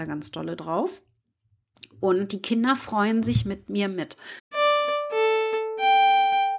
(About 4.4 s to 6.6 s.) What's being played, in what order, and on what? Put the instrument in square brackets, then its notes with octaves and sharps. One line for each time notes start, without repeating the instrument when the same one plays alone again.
[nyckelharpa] D5
A4
G5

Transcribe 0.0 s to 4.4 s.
da ganz dolle drauf. Und die Kinder freuen sich mit mir mit.